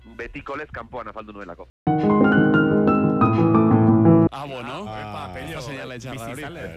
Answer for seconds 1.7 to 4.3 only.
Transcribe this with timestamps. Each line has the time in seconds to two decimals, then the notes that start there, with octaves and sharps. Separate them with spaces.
1.87 D#3 F#5
2.03 G#3
2.10 C6
2.21 C4 F6
2.32 F#6
2.37 D#3
2.54 D#3 F6
2.71 G#3
2.87 C4 E6
3.04 D#3
3.21 A2 D#6
3.38 E3
3.54 A3 D6
3.71 A2
3.89 A2
4.05 E3